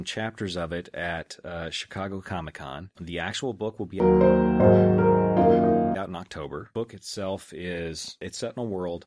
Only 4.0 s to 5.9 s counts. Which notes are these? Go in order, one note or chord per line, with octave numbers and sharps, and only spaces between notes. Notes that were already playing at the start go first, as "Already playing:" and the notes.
Already playing: D#2 D#3 F#3 A#3 A#4
C5
G#2 D#3 F#3 C5
A#4
F#2 D#3 A#3 F4
D#4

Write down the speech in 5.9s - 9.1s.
out in October. Book itself is, it's set in a world